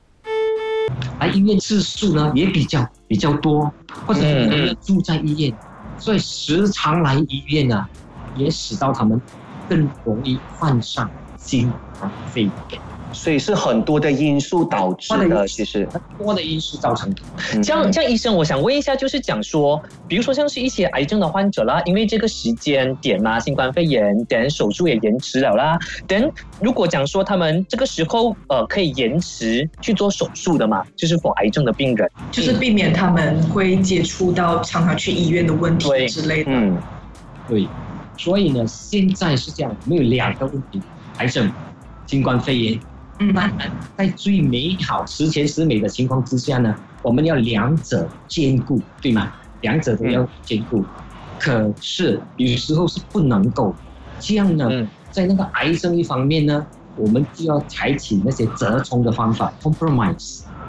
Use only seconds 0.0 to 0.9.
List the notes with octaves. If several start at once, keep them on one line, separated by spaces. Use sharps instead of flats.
A4
A4